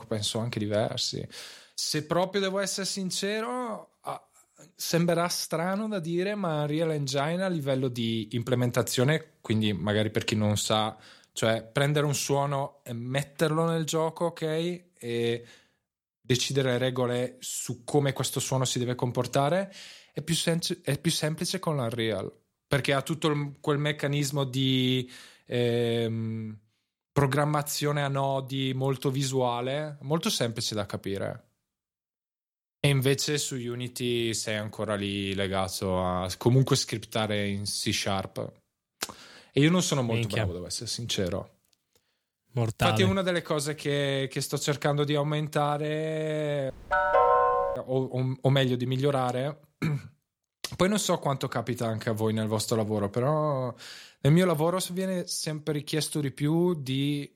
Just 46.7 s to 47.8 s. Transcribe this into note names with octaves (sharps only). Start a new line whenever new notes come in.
D5 F#5 A#5 E6 F#6
B4 C#5 D#5 F#5 A#5 C6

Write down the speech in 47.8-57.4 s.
o, o, o, meglio, di migliorare. Poi non so quanto capita anche a voi nel vostro lavoro, però nel mio lavoro viene sempre richiesto di più di